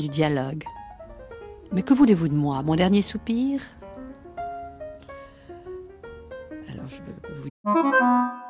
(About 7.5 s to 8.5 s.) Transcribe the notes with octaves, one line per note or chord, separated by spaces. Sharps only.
G#3
E4
C#4
C5
B3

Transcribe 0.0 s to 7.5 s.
du dialogue. Mais que voulez-vous de moi? Mon dernier soupir? Alors je veux vous